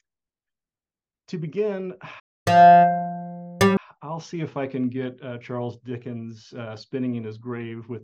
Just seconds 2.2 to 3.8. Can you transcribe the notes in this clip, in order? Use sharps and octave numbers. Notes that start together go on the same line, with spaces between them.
F3
G3